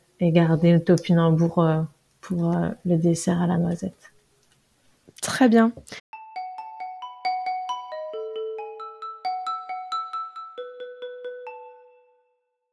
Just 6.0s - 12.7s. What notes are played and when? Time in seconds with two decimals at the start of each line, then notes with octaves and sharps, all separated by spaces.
6.13 A5
6.36 F#5
6.58 A5
6.80 F#5
7.02 B5
7.25 F#5
7.46 F#5
7.69 B5
7.92 D#5
8.13 A4
8.36 A4
8.59 G#5
8.80 E6
9.02 E6
9.25 F#5
9.47 E6
9.69 F#5
9.92 E6
10.13 E6
10.36 E6
10.58 B4
10.80 B4
11.02 B4
11.24 B4
11.47 A5